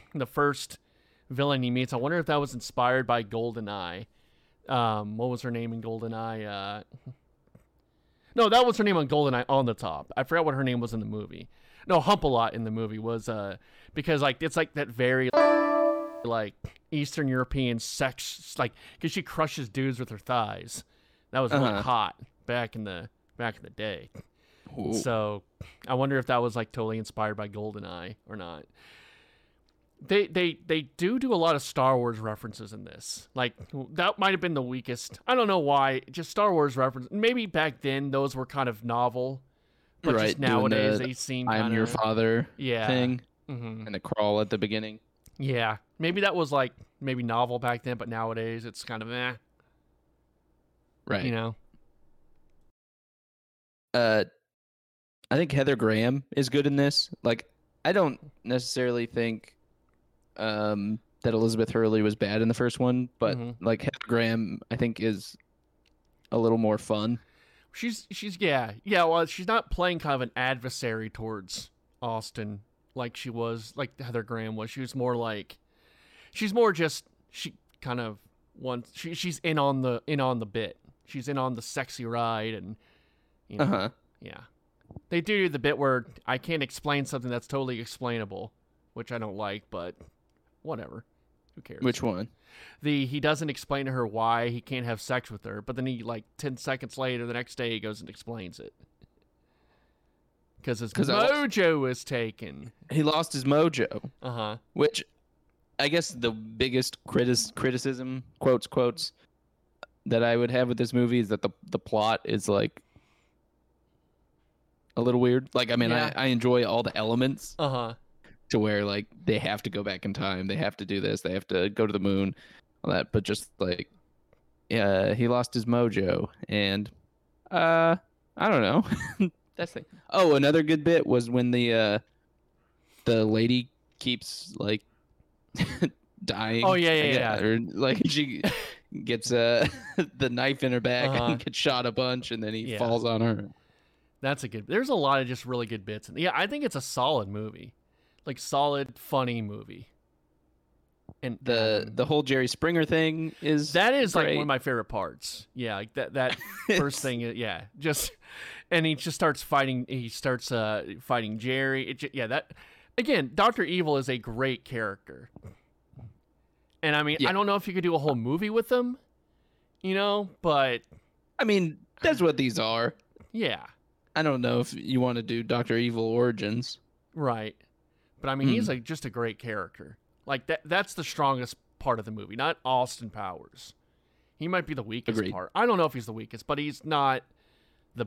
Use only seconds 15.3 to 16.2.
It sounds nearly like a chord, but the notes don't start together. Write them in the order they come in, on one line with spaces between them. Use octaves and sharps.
D4 E4 D5